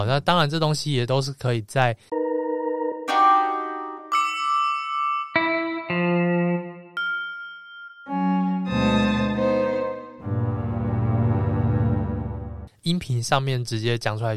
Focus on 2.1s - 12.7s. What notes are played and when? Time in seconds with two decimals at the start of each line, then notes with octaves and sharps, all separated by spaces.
2.12 D#4 A#4 B4 A#5
3.08 D4 D#4 F#4 G4
4.12 D6 E6 C#7
5.36 E4
5.90 F3
6.97 F6
8.08 F#3 C#4
8.67 D2 B2 G#3 C5 A5 D#6
9.34 B3 D#4 C5
10.23 D2 G2 A#2